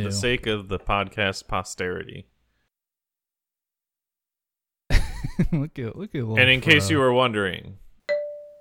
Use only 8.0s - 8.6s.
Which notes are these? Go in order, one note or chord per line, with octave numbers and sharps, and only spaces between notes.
D5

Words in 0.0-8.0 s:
the sake of the podcast posterity. look at look at. and in case you were wondering,